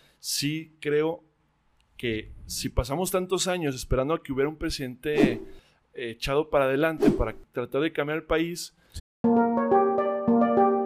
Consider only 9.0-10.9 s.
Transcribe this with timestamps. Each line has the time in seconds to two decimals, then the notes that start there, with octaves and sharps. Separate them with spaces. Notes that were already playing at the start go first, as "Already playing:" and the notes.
9.24 A#3
9.36 A#4
9.57 C#5
9.72 G4
9.98 D5
10.28 A#3
10.41 D5
10.57 G4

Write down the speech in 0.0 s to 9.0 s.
sí creo que si pasamos tantos años esperando a que hubiera un presidente eh, echado para adelante para tratar de cambiar el país,